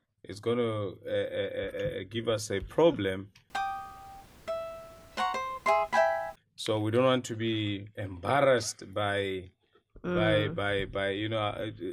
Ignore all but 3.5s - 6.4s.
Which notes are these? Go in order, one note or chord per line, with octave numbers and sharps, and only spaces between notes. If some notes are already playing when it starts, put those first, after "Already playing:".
G5 D6 D#6
E5
C5 F#5 A#5 C#6
C5
G#4 E5 C6
E5 G5 G#5 B5